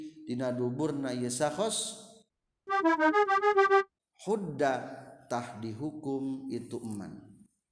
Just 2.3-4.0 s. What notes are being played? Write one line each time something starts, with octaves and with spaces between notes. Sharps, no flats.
G4
E4
D#4
G#4
G4
G#4
G4
G4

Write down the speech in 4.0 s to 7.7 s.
hudda tah dihukum itu eman.